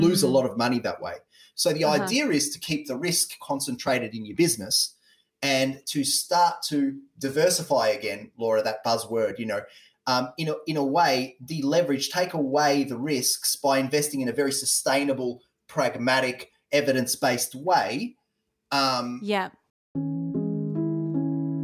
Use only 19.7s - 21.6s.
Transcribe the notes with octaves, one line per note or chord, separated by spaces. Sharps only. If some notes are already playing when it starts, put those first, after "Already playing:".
D#3 C#4
E3
E3 G#3
D#3
E4
C#4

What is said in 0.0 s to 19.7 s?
lose a mm. lot of money that way. So the uh-huh. idea is to keep the risk concentrated in your business and to start to diversify again, Laura, that buzzword, you know, um, in, a, in a way, deleverage, take away the risks by investing in a very sustainable, pragmatic, evidence based way. Um, yeah.